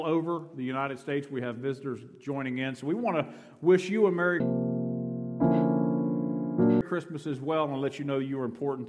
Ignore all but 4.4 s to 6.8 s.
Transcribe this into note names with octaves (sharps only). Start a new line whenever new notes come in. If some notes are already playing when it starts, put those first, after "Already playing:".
Already playing: C3 F3 A#3
D3 F3 A#3 C#4 E4
A#2 F#3 A#3 D4